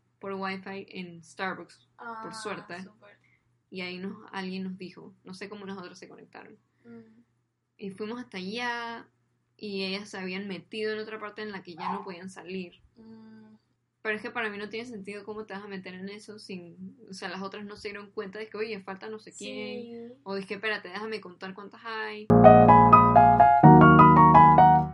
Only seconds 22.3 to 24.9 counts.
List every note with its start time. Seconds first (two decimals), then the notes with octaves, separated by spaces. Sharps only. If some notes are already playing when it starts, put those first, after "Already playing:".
Already playing: A#1 A#2 G#3
22.44 D#5 F#5
22.68 G#5 B5
22.92 B5 D#6
23.16 F5 G#5
23.40 F5 G#5
23.63 D#2 D#3 F#3 A#3 F#5 A#5
23.81 C#6 F6
23.99 B5 D#6
24.16 A#5 C#6
24.34 G#5 B5
24.58 F#5 A#5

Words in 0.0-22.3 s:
por Wi-Fi en Starbucks Ah, suerte. y ahí nos, alguien nos dijo, no sé cómo nosotros se conectaron. Mm. Y fuimos hasta allá y ellas se habían metido en otra parte en la que ya no podían salir. Mm. Pero es que para mí no tiene sentido cómo te vas a meter en eso sin, o sea, las otras no se dieron cuenta de que, oye, falta no sé quién. Sí. O dije, espérate, déjame contar cuántas hay.